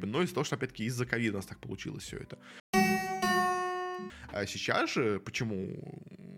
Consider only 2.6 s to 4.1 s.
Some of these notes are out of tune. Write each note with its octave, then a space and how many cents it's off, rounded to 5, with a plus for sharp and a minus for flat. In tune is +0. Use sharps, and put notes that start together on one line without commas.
F#4 +35
F#4 -30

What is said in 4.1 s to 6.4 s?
А сейчас же, почему